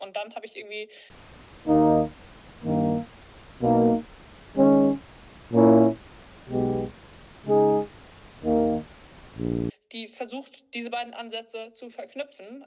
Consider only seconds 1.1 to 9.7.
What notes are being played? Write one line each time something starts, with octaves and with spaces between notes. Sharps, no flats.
D#2 D#3 A#3 D#4
G2 D#3 A#3
B1 B2 A#3 D#4
D#3 G#3 C#4
A#2 A#3 C#4 E4
B1 B2 G#3 B3 G4
C#3 G#3 D#4 G#4
D#2 D#3 A#3
A#1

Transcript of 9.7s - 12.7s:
die versucht, diese beiden Ansätze zu verknüpfen.